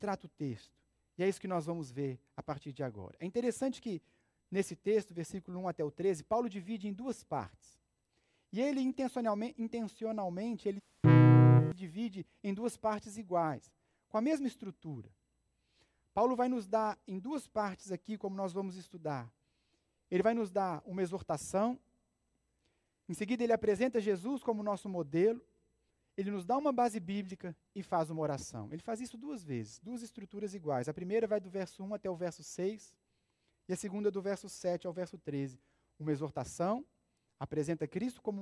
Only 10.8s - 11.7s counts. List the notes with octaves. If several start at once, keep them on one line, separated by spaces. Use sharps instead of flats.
B2 D#3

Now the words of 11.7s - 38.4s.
divide em duas partes iguais, com a mesma estrutura. Paulo vai nos dar em duas partes aqui, como nós vamos estudar. Ele vai nos dar uma exortação, em seguida ele apresenta Jesus como nosso modelo, ele nos dá uma base bíblica e faz uma oração. Ele faz isso duas vezes, duas estruturas iguais. A primeira vai do verso 1 até o verso 6, e a segunda do verso 7 ao verso 13. Uma exortação, apresenta Cristo como